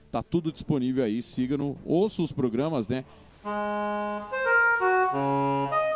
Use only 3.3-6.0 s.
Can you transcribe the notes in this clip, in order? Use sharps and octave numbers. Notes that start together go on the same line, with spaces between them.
G#3
C5
A#4
F#4
C#3
D#5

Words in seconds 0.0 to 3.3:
Tá tudo disponível aí, siga no, ouça os programas, né?